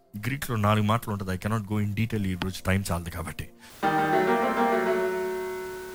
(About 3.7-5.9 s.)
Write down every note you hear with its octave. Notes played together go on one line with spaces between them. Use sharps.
D#3 G3
D#3 G3
F#3 A3
G3 A#3
A3 C4
G3 A#3
F#3 A3
F#3 A3